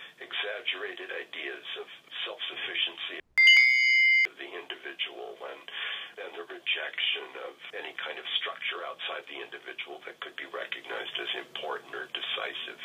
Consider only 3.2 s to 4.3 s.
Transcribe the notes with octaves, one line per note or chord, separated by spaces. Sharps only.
C7
F#7
C#7